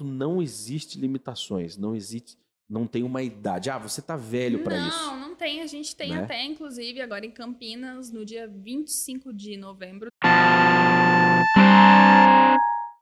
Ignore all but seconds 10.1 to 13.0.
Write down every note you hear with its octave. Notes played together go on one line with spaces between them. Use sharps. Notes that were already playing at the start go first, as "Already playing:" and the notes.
B2 F3 A5
G3 C4 D4 C5 G#5 A#5